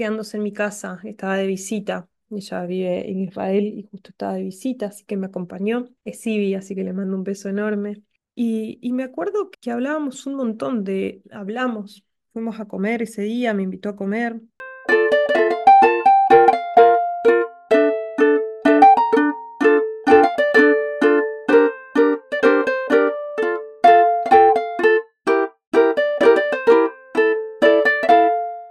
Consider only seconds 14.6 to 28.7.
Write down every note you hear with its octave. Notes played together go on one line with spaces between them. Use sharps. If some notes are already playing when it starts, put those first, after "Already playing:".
Already playing: C5
F4 A4 D5
D5
D5
F4 A4 E5
F5
G5
F4 A#4 A5
G5
F4 A#4 G5
G5
F5
F4 A#4 F5
F4 A#4
D4 A4 E5
D4 A4
D4 A4 E5
G5
A#5
A4
D4
D4 F4 A4
D4 F4 A4 G5
F5
D5
D4 F4 A4 D5
D4 F4 A4
D4 G4 A#4 C5
D4 G4 A#4
D5
D4 G4 A#4 C5
C5
D4 G4 A#4 D5
F4 A4
F4 A4 F5
F5
F4 A4 G5
F5
F4 A4
E4 G4 A#4
E4 G4 A#4
D5
E4 G4 A#4 D5
D5
C5
E4 G4 A#4
E4 A4
E4 A4 D5
D5
E5
E4 A4 F5